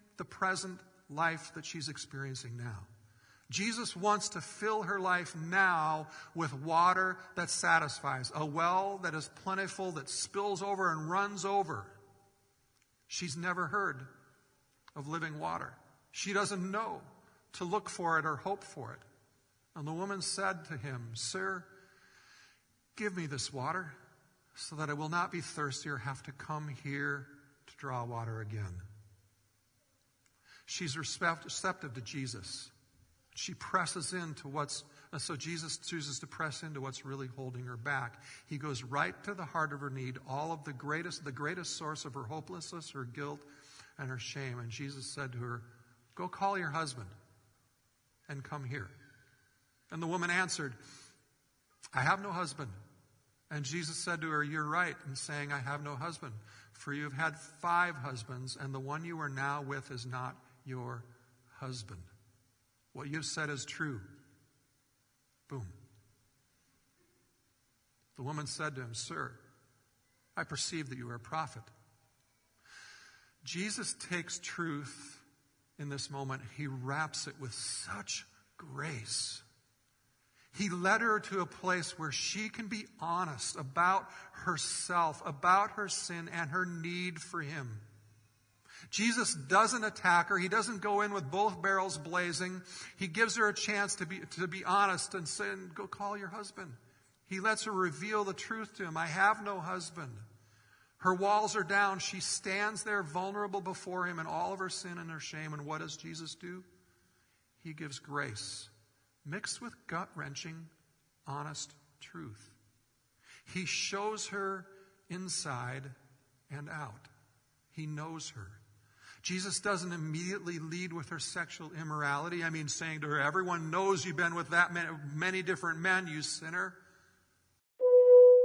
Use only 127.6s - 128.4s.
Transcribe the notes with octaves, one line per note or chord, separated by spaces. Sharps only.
B4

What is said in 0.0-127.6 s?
the present life that she's experiencing now. Jesus wants to fill her life now with water that satisfies, a well that is plentiful, that spills over and runs over. She's never heard of living water. She doesn't know to look for it or hope for it. And the woman said to him, Sir, give me this water so that I will not be thirsty or have to come here to draw water again. She's receptive to Jesus. She presses into what's, uh, so Jesus chooses to press into what's really holding her back. He goes right to the heart of her need, all of the greatest, the greatest source of her hopelessness, her guilt, and her shame. And Jesus said to her, Go call your husband and come here. And the woman answered, I have no husband. And Jesus said to her, You're right in saying, I have no husband, for you have had five husbands, and the one you are now with is not your husband. What you've said is true. Boom. The woman said to him, Sir, I perceive that you are a prophet. Jesus takes truth in this moment, he wraps it with such grace. He led her to a place where she can be honest about herself, about her sin and her need for him. Jesus doesn't attack her. He doesn't go in with both barrels blazing. He gives her a chance to be, to be honest and say, go call your husband. He lets her reveal the truth to him. I have no husband. Her walls are down. She stands there vulnerable before him in all of her sin and her shame. And what does Jesus do? He gives grace mixed with gut wrenching, honest truth. He shows her inside and out. He knows her. Jesus doesn't immediately lead with her sexual immorality. I mean, saying to her, everyone knows you've been with that many, many different men, you sinner.